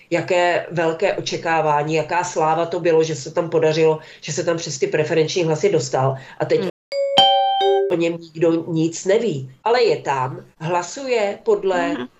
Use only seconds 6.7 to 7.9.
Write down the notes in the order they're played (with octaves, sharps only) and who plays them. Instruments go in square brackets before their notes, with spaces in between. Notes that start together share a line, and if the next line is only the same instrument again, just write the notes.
[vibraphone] C#5
[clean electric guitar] G5
[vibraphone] G4 C#5